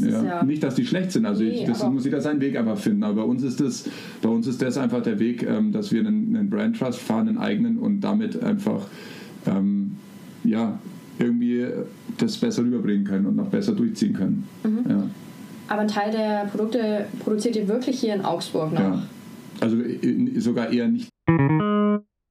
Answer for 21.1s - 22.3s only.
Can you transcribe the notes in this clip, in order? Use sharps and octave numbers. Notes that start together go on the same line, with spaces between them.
E3
C#3
D#3
G#3